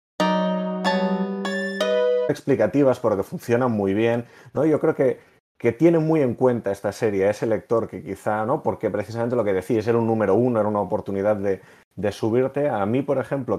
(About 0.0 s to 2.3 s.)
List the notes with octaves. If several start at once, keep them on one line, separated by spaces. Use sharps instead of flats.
F#3 D#4 D5
G3 B3 C#5 A5
C#5 A6
B4 D#5